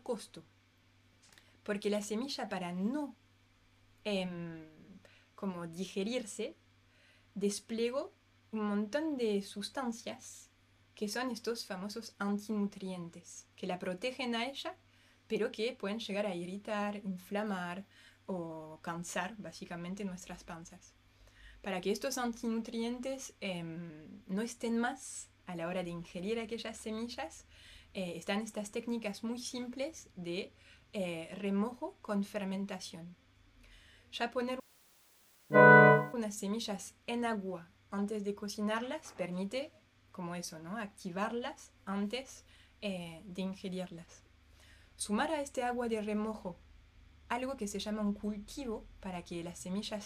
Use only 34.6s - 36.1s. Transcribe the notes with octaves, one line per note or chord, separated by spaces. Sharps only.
D3 G#3 B4